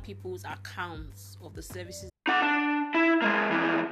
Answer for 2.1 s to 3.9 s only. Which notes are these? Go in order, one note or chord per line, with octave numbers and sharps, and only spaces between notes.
D#4 F#5
D4
E4
G#3 A#3
F2 E3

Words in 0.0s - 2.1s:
people's accounts of the services